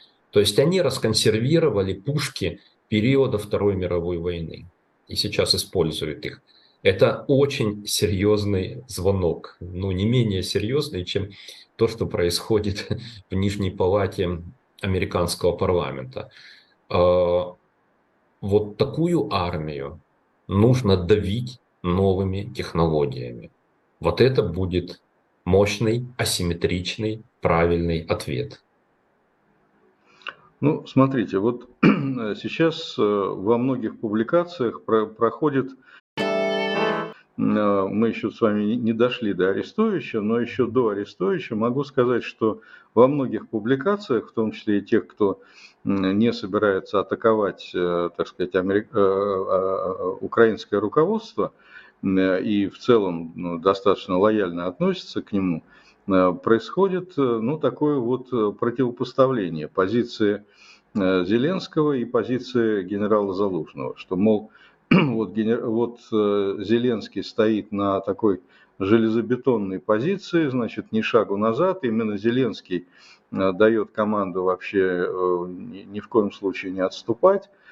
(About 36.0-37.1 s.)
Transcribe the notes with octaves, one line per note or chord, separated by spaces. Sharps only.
E2 G3 D4 A4 E5
E3 G#3 A3